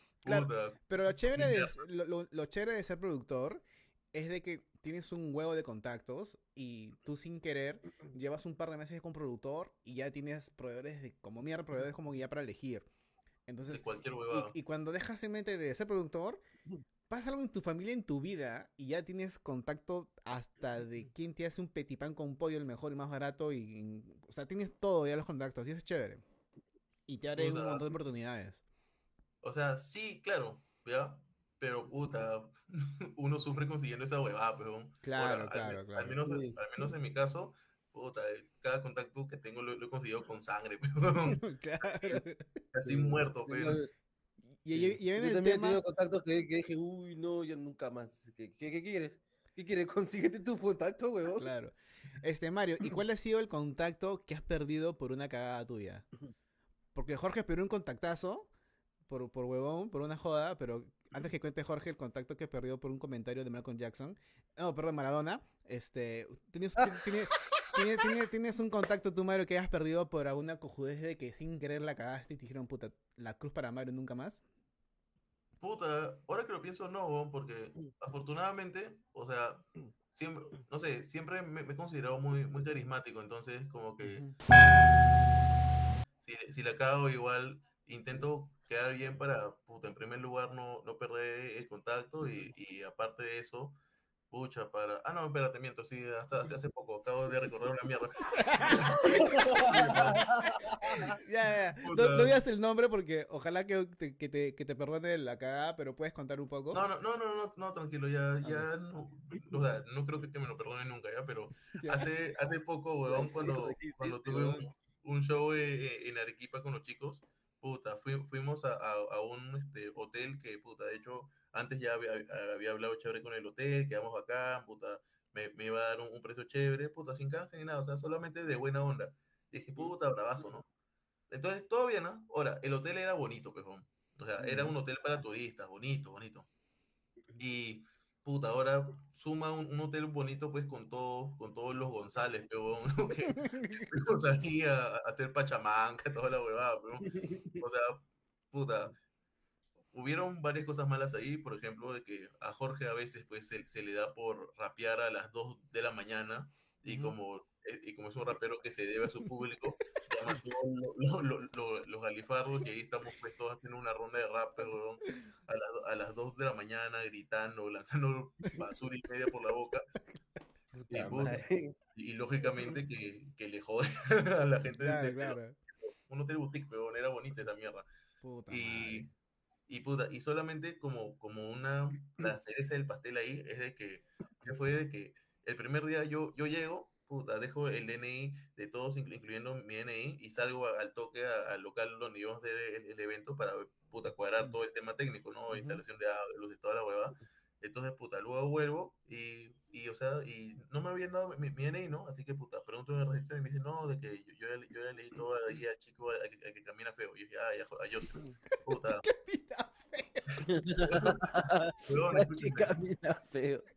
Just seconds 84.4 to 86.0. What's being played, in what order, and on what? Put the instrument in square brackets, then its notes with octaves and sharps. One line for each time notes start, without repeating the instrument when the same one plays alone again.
[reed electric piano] D#2 B2 F#5 G#6